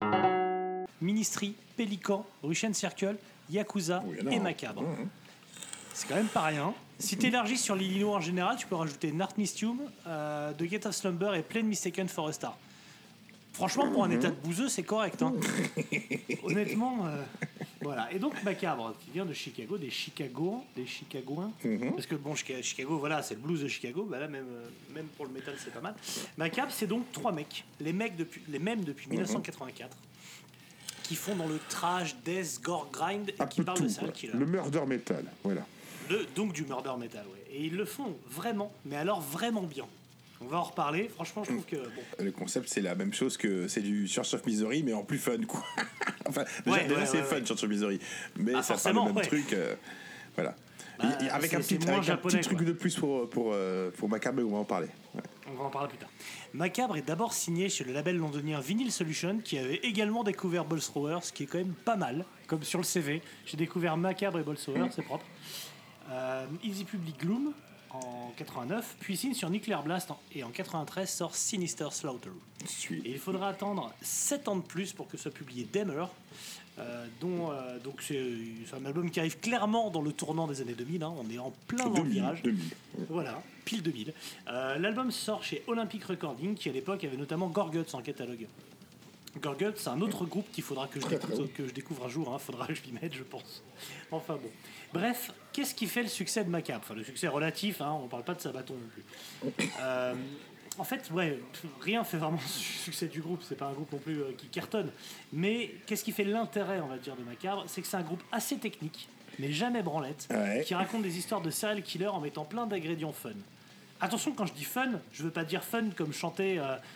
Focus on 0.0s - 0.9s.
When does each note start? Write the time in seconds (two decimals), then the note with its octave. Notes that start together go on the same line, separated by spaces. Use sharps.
0.02 G#2
0.12 F#3
0.23 F#3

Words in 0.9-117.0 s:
Ministry, Pelican, Russian Circle, Yakuza Oui, non. et Macabre. Mhm. C'est quand même pas rien. Si t'élargis sur l'Illinois en général, tu peux rajouter Nartmistium, euh, The Gate of Slumber et Plain Mistaken for a Star. Franchement, pour un état de bouseux, c'est correct. hein. Honnêtement, euh, voilà. Et donc Macabre, qui vient de Chicago, des Chicago, des Chicagoins. Parce que bon, Chica- Chicago, voilà, c'est le blues de Chicago. Bah là, même, euh, même pour le métal, c'est pas mal. Macabre, c'est donc trois mecs, les mecs depuis, les mêmes depuis 1984, qui font dans le trash, death, gore, grind, et Un qui parlent tout. de serial killer. Le murder metal, voilà. Le- donc du murder metal, ouais. Et ils le font vraiment, mais alors vraiment bien. On va en reparler. Franchement, je trouve que bon. Le concept, c'est la même chose que c'est du Church of Misery, mais en plus fun quoi. enfin, déjà, Ouais, déjà, ouais, c'est ouais, fun. Church of Misery, mais Ah, ça forcément, le même truc. euh, voilà. Bah, Et- avec un petit, un truc quoi. de plus pour, pour, euh, pour Macabre, on va en parler. On va en parler plus tard. Macabre est d'abord signé chez le label londonien Vinyl Solution, qui avait également découvert Ball Thrower, ce qui est quand même pas mal, comme sur le CV. J'ai découvert Macabre et Ball Thrower, c'est propre. Euh, Easy Public Gloom en 89, puis signe sur Nuclear Blast en- et en 93 sort Sinister Slaughter. Et il faudra attendre 7 ans de plus pour que soit publié Demer, euh, dont euh, donc c'est c'est un album qui arrive clairement dans le tournant des années 2000. hein, on est en plein dans le 2000, virage. 2000. Voilà, pile 2000. Euh, L'album sort chez Olympic Recording, qui à l'époque avait notamment Gorguts en catalogue. Gorguts, c'est un autre groupe qu'il faudra que je, découvre, très bon. que je découvre un jour. Il faudra que je l'y mette, je pense. Enfin bon. Bref, qu'est-ce qui fait le succès de Macabre? Enfin, le succès relatif, hein, on parle pas de Sabaton non plus. Euh, en fait, ouais, rien fait vraiment le succès du groupe. C'est pas un groupe non plus euh, qui cartonne. Mais qu'est-ce qui fait l'intérêt, on va dire, de Macabre? C'est que c'est un groupe assez technique, mais jamais branlette, Ouais. qui raconte des histoires de serial killer en mettant plein d'ingrédients fun. Attention, quand je dis fun, je veux pas dire fun comme chanter euh,